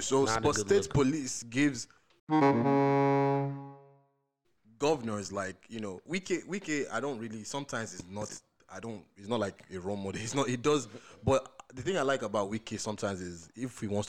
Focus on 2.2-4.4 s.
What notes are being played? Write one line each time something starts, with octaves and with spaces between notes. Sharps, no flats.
D#3
C#3
A#2
C#3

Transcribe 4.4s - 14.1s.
governors like you know, Wike, Wike. I don't really. Sometimes it's not. I don't. It's not like a role model. It's not. It does. But the thing I like about Wike sometimes is if he wants